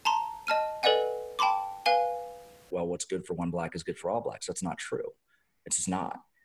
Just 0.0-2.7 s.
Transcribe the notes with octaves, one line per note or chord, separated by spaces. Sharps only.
A5 A#5 C6
D#5 A5 F6 D#7
A4 B4 D5 D#5 F#5 G#5
G5 A5 B5 C6 D6
B4 F5 G#5 G7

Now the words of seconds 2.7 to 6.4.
well, what's good for one black is good for all blacks. That's not true. It's just not.